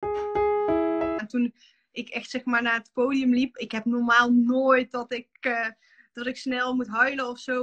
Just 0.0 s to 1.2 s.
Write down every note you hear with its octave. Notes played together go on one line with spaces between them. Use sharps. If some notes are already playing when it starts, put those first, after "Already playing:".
G#4
G#4
E4
E5